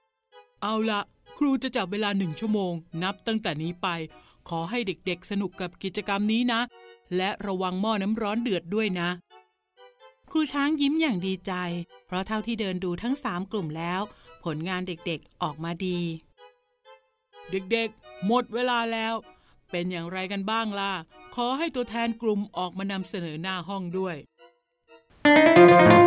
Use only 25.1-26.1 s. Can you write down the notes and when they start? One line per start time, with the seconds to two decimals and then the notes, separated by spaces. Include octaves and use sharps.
25.25 D4
25.36 D#4
25.46 E4
25.56 F3 F4
25.68 F3 F4
25.79 D#4
25.86 A2 F4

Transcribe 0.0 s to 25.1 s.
เอาละครูจะจับเวลาหนึ่งชั่วโมงนับตั้งแต่นี้ไปขอให้เด็กๆ สนุกกับกิจกรรมนี้นะและระวังหม้อน้ำร้อนเดือดด้วยนะครูช้างยิ้มอย่างดีใจเพราะเท่าที่เดินดูทั้งสามกลุ่มแล้วผลงานเด็กๆออกมาดีเด็กๆ หมดเวลาแล้วเป็นอย่างไรกันบ้างล่ะขอให้ตัวแทนกลุ่มออกมานำเสนอหน้าห้องด้วย